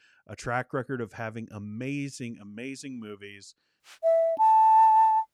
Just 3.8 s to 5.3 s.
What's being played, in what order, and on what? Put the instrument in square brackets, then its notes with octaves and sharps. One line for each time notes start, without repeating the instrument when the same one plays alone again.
[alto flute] E5
A5